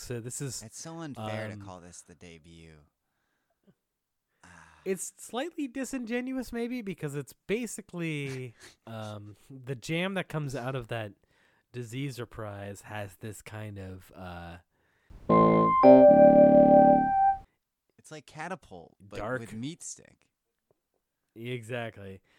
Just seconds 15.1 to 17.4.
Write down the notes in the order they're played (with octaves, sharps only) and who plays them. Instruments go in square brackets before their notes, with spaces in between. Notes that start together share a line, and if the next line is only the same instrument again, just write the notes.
[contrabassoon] A1 [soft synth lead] C6
[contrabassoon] C3 [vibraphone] D5 [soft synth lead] G5
[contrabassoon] D1